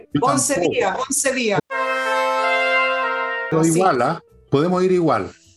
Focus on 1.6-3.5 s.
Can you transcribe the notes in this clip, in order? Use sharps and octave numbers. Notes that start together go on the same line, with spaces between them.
C4 A#4 C5 E5
A4
F5
A#4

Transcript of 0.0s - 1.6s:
11 días, 11 días.